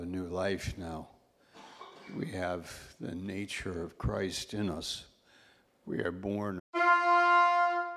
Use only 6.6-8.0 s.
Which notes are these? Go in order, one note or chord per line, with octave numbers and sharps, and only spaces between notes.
F4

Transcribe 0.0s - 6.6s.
a new life now. We have the nature of Christ in us. We are born